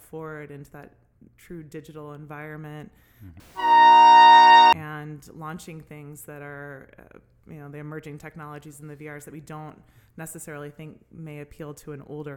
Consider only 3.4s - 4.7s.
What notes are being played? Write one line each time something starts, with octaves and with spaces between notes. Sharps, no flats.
B3 D#4 F#4 A#5